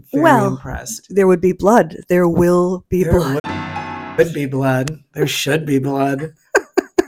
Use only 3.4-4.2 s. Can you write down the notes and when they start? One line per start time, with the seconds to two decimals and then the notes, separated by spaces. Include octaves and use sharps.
3.44 G1 F#2 D#3 A5
3.76 G#5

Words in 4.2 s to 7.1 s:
would be blood. There should be blood.